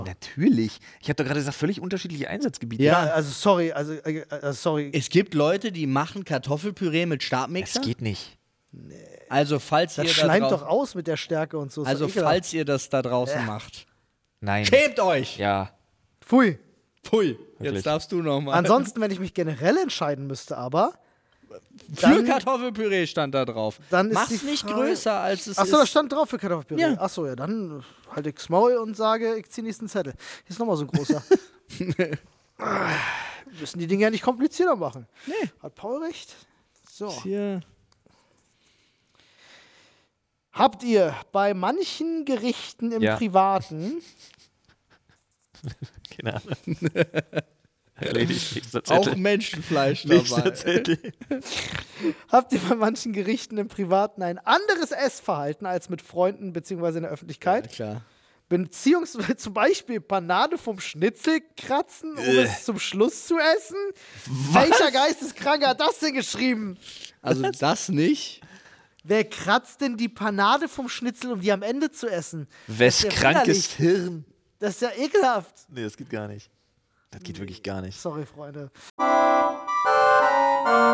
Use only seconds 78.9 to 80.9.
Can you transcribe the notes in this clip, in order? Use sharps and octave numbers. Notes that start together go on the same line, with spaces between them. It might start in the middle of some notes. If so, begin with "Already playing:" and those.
C4 D4 E4 B5 D6
B5 D6
A4 C5 D5 G5 C6 F#6
C#4 A#5 B5
A#3 D5 F#5 C6 F6